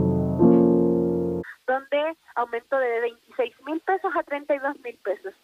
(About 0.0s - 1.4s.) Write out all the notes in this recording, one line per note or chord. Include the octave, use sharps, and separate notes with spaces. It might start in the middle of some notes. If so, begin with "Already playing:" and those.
Already playing: F2 C3 D#3 F#3
F3 A#3 C#4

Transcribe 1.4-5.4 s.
donde aumentó de 26 mil pesos a 32 mil pesos.